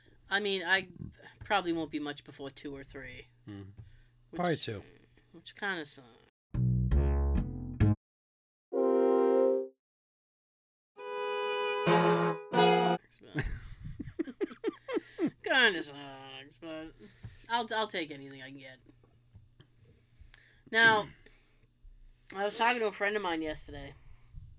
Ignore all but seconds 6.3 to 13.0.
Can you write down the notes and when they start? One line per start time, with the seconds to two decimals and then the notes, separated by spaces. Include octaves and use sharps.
6.54 B1
6.91 C#2
7.35 F1 B3
7.80 G#2 A3
8.73 C4 F4 G4 A#4 C5
11.01 G#4 B4
11.86 A#2 E3 G#3
12.53 F3 A#3 G#4 F#5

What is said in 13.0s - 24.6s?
but kind of sucks, but I'll I'll take anything I can get. Now, I was talking to a friend of mine yesterday.